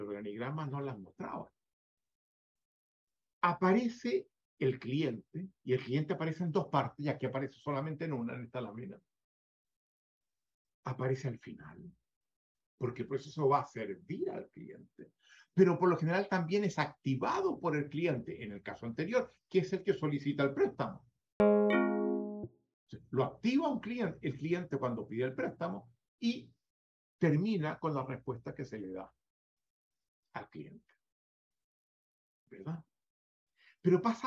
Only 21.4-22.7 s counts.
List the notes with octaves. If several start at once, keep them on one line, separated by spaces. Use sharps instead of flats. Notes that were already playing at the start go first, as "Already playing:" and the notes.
Already playing: G#3 G#4 C5 D#5
C4 F4 G#4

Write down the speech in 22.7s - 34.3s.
Lo activa un cliente, el cliente cuando pide el préstamo y termina con la respuesta que se le da al cliente. ¿Verdad? Pero pasa